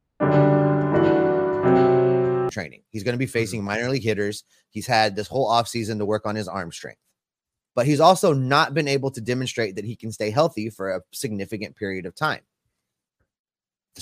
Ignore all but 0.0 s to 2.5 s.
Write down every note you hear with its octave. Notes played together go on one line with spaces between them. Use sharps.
F#2 D3 G3 D4
G2 E3 A3 D4 F#4
C3 F#3 C4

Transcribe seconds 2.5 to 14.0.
training. He's going to be mm-hmm. facing minor league hitters. He's had this whole offseason to work on his arm strength. But he's also not been able to demonstrate that he can stay healthy for a significant period of time. The